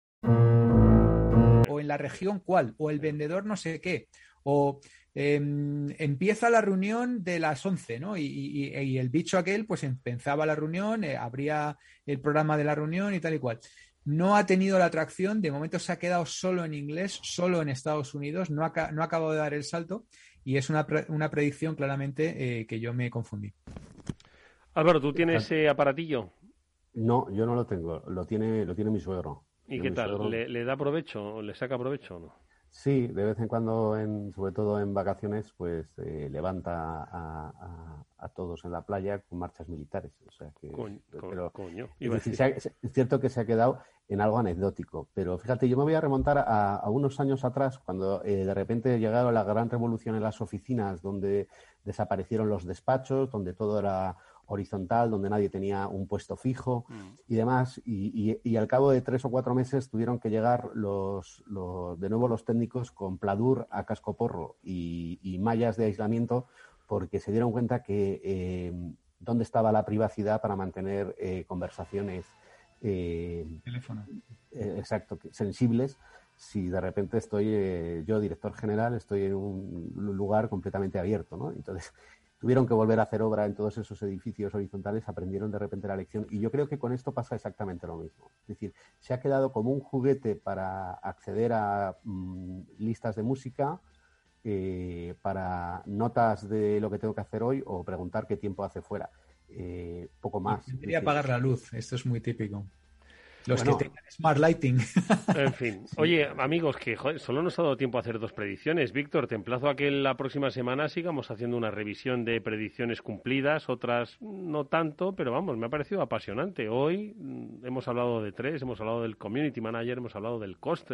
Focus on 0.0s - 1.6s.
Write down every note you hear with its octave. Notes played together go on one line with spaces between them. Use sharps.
A#2
A1
A#2